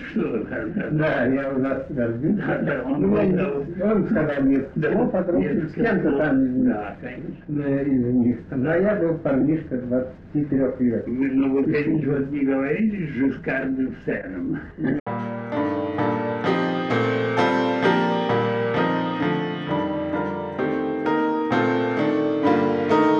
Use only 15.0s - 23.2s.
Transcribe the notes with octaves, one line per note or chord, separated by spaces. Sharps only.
A#2 G3 A#3
G2 D#3 A3 D4
A#2 G3 A#3 D4 A4
F3 C4 D#4 G4
A#2 A3 C4
G3 C4 F4 A4
F3 A#3 D4 G4 A#4
A#2 G3 A#3
F3 C4 D#4 A#4
D3 F3 A3
F2 D#3 G3 D4
D3 G3 D4 F4 A#4
D#3 A3 C4 G4
D#3 A#3 D#4 A#4
A#2 A3 C4 F4 A4
D#3 A3 D4
G2 D3 G3 A#3 F4
D#3 A3 D#4 A#4